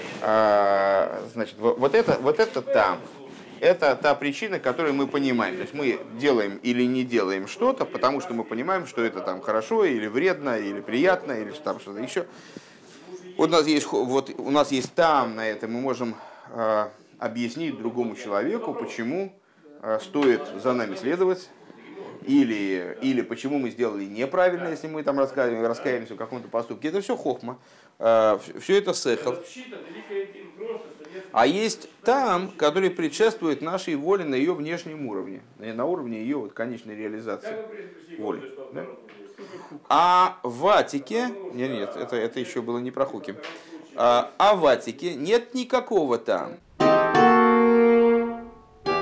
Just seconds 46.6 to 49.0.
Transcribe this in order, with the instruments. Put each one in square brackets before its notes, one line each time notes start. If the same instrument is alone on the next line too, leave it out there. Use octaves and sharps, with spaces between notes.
[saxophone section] E3 G#3 D#4 [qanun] C4 G4 A4
[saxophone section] A#3 [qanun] F#4 A4
[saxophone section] E2 G4 [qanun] G#5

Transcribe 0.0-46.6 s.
э, значит, во- вот это, вот это там, это та причина, которую мы понимаем. То есть мы делаем или не делаем что-то, потому что мы понимаем, что это там хорошо или вредно, или приятно, или там что-то еще. Вот у нас есть, вот у нас есть там на это, мы можем э, объяснить другому человеку, почему э, стоит за нами следовать, или, или почему мы сделали неправильно, если мы там раскаиваемся, раскаиваемся в каком-то поступке. Это все хохма, все это нет А есть там, который предшествует нашей воле на ее внешнем уровне, на уровне ее вот конечной реализации. Воли, да? А в Атике, нет, нет, это, это еще было не про Хуки. А, а в Атике нет никакого там.